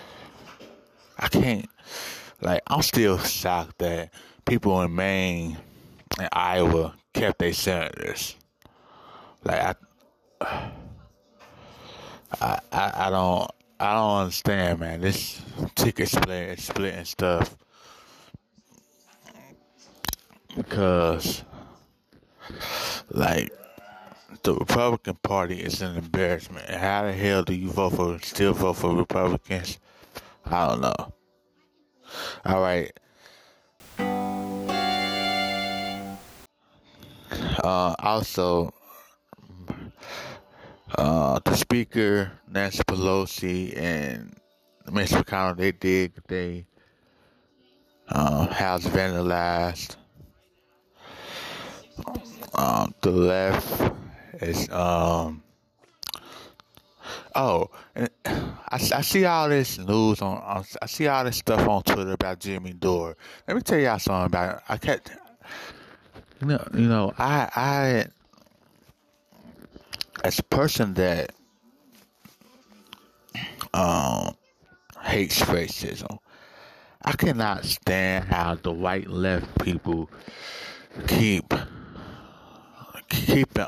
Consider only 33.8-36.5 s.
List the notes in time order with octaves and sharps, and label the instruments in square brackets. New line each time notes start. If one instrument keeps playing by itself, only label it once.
[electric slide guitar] G2 [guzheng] B3 B5
[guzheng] F#4 G4 C#5 [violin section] D5 F5 F#5